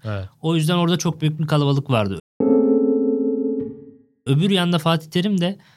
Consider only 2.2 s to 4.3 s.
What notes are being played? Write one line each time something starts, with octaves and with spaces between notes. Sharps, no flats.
A3 A#3 C4 C#4 G#4 A4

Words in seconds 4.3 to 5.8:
Öbür yanda Fatih Terim de